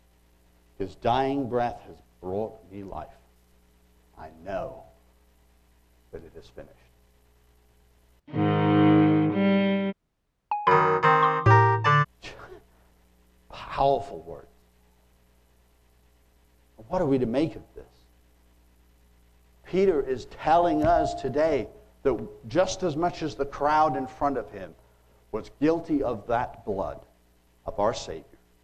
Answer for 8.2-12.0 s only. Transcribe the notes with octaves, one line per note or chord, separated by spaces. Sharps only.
G#2 D#3
G3
G#5
F#2 D#3 B5
D#3 C4
C6 D6 D#6
A2 G4 A#4
D3 D5 A5